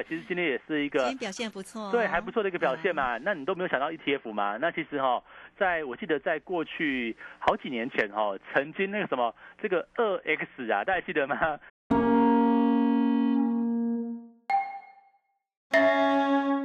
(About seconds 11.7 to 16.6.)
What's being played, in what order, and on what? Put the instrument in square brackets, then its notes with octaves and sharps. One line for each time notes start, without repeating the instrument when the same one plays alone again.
[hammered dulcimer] A#3 [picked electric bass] C#4
[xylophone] G5
[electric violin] C#4 [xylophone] E5 A#6 C7